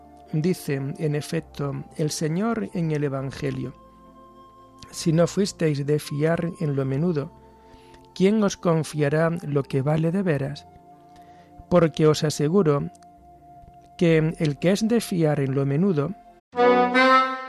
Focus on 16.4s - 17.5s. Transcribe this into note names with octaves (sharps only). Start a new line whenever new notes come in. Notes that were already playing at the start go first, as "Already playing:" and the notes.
F#2 F#3 B3
C4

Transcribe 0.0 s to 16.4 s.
Dice, en efecto, el Señor en el Evangelio, si no fuisteis de fiar en lo menudo, ¿quién os confiará lo que vale de veras? Porque os aseguro que el que es de fiar en lo menudo,